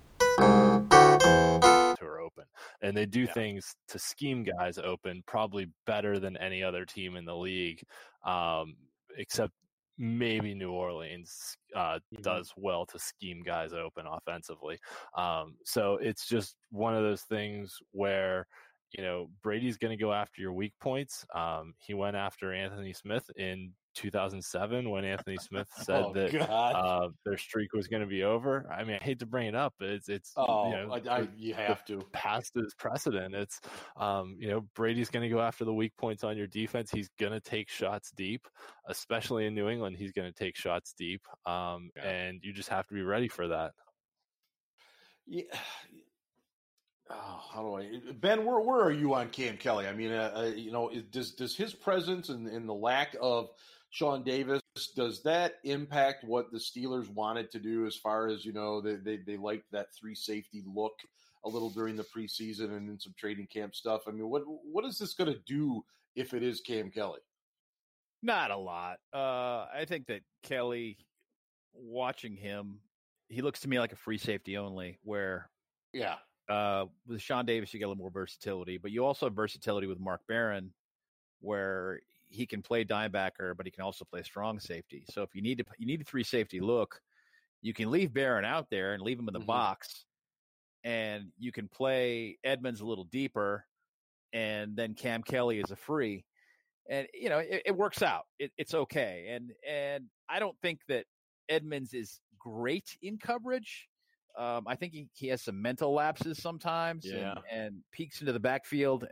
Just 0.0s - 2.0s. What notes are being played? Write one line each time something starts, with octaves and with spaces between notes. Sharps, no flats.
B4
C2 G#2
D2 A2 F#4 G4
E2 C5
B3 F4 A4